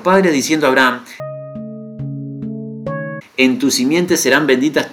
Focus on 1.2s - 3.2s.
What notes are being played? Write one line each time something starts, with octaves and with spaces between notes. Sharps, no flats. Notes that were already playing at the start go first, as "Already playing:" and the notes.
Already playing: C#3 D#5
A3
C#3
A3
D#3 C#5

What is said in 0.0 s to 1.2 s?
padres, diciendo a Abraham,